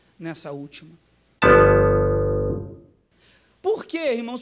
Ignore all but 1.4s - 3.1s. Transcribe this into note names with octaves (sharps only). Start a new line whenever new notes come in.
G1 F3 B3 A5